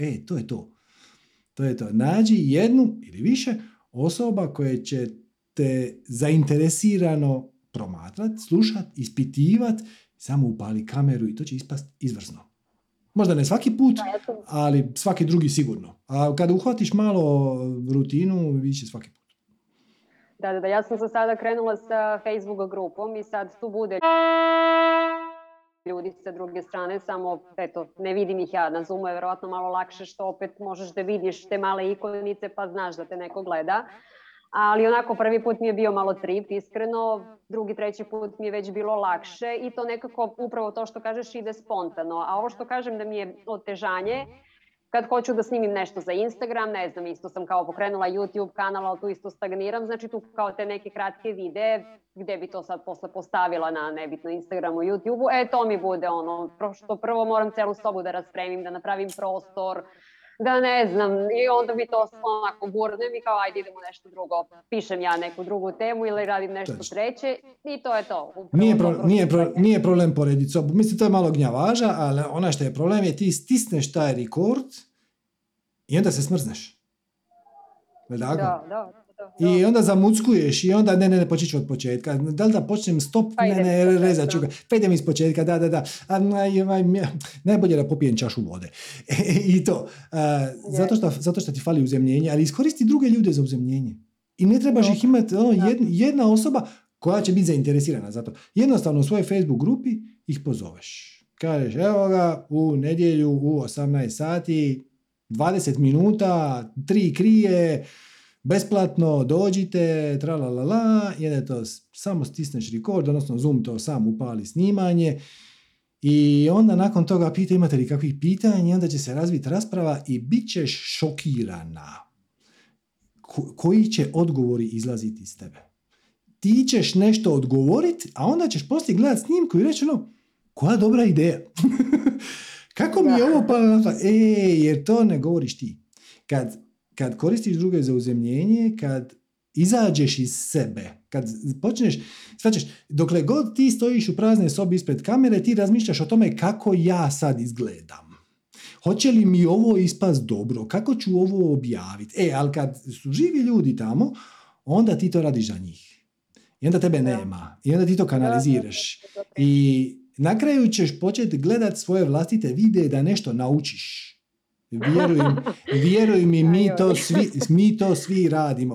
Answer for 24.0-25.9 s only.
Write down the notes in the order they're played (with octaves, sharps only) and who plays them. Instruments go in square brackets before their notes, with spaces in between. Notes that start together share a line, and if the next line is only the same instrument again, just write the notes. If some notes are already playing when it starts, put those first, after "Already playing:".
[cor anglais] E4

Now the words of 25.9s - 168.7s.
ljudi sa druge strane, samo, eto, ne vidim ih ja, na Zoomu je verovatno malo lakše što opet možeš da vidiš te male ikonice pa znaš da te neko gleda. Ali onako prvi put mi je bio malo trip, iskreno, drugi, treći put mi je već bilo lakše i to nekako upravo to što kažeš ide spontano. A ovo što kažem da mi je otežanje, kad hoću da snimim nešto za Instagram, ne znam, isto sam kao pokrenula YouTube kanal, ali tu isto stagniram, znači tu kao te neke kratke videe, gde bi to sad posle postavila na nebitno Instagramu, YouTubeu, e to mi bude ono, što prvo moram celu sobu da raspremim, da napravim prostor, da ne znam, i onda mi to onako gurnem i kao ajde idemo nešto drugo, pišem ja neku drugu temu ili radim nešto treće i to je to. nije, pro, nije, pro, nije problem porediti sobu, mislim to je malo gnjavaža, ali ona što je problem je ti stisneš taj rekord i onda se smrzneš. Da, da, da. I onda zamuckuješ i onda ne, ne, ne, počet ću od početka. Da li da počnem stop? Pa ne, ne, rezat ću ga. Pa idem iz početka, da, da, da. A, naj, naj, najbolje da popijem čašu vode. I to. A, zato, što, zato što ti fali uzemljenje, ali iskoristi druge ljude za uzemljenje. I ne trebaš ih imati, ono, jed- jedna osoba koja će biti zainteresirana za to. Jednostavno u svojoj Facebook grupi ih pozoveš. Kažeš, evo ga, u nedjelju u 18 sati, 20 minuta, tri krije, besplatno, dođite, tralalala, i onda to s- samo stisneš record, odnosno Zoom to sam upali snimanje i onda nakon toga pita imate li kakvih pitanja i onda će se razviti rasprava i bit ćeš šokirana ko- koji će odgovori izlaziti iz tebe. Ti ćeš nešto odgovoriti, a onda ćeš poslije gledat snimku i reći ono, koja dobra ideja. Kako mi je ovo palo na? E, jer to ne govoriš ti. Kad, kad koristiš druge za uzemljenje, kad izađeš iz sebe, kad počneš, shvaćaš, dokle god ti stojiš u praznoj sobi ispred kamere, ti razmišljaš o tome kako ja sad izgledam. Hoće li mi ovo ispast dobro? Kako ću ovo objaviti? E, ali kad su živi ljudi tamo, onda ti to radiš za njih. I onda tebe nema. I onda ti to kanaliziraš. I na kraju ćeš početi gledat svoje vlastite videe da nešto naučiš. Vjeruj, vjeruj mi, mi to, svi, mi to svi radimo.